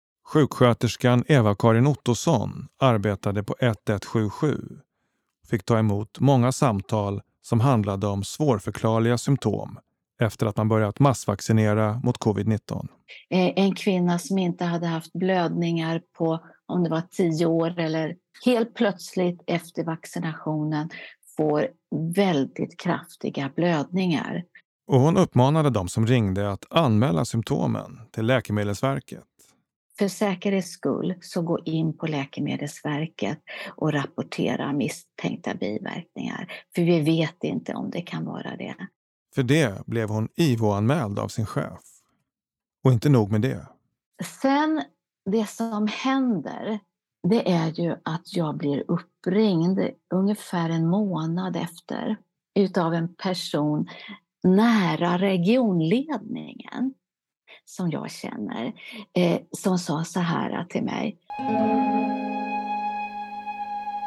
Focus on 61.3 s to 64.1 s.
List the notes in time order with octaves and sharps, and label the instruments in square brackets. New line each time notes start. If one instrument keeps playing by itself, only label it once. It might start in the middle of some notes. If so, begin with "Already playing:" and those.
Already playing: [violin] G#5
[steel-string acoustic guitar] C4
A3
G#3 C4
[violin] G#5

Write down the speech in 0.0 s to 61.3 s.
Sjuksköterskan Eva-Karin Ottosson arbetade på 1177. Fick ta emot många samtal som handlade om svårförklarliga symptom efter att man börjat massvaccinera mot covid-19. En kvinna som inte hade haft blödningar på om det var tio år eller helt plötsligt efter vaccinationen får väldigt kraftiga blödningar. Och hon uppmanade de som ringde att anmäla symptomen till Läkemedelsverket. För säkerhets skull så gå in på Läkemedelsverket och rapportera misstänkta biverkningar. För vi vet inte om det kan vara det. För det blev hon IVO-anmäld av sin chef. Och inte nog med det. Sen, det som händer, det är ju att jag blir uppringd ungefär en månad efter utav en person nära regionledningen som jag känner, eh, som sa så här till mig.